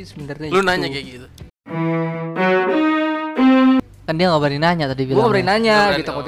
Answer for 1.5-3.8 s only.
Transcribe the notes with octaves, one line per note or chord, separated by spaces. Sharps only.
E3
F#3
D#4
C4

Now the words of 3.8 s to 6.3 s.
Kan dia nggak berani nanya tadi Gua bilang. nggak berani nanya berani, gitu oh.